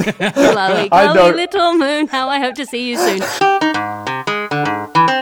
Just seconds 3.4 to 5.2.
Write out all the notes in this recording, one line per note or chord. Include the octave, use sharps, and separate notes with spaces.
G4
D#4
G#2
C3
G#3
D3
G#2
E3
C4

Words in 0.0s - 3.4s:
I glowy don't- little moon, how I hope to see you soon.